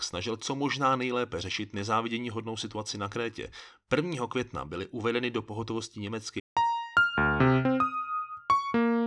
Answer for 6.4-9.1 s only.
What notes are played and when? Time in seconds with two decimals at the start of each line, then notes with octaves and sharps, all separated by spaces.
6.57 A#5
6.97 F6
7.17 D2
7.40 C3
7.65 C4
7.80 D#6
8.50 C#6
8.74 A#3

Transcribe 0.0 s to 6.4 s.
snažil co možná nejlépe řešit nezávidění hodnou situaci na Krétě, 1. května byly uvedeny do pohotovosti německé